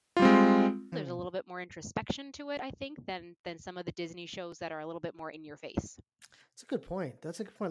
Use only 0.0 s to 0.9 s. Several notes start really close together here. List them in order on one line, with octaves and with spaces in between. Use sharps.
F4 G3 C4 G#3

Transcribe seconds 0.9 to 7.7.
There's a Mm. little bit more introspection to it, I think, than than some of the Disney shows that are a little bit more in your face. That's a good point. That's a good point.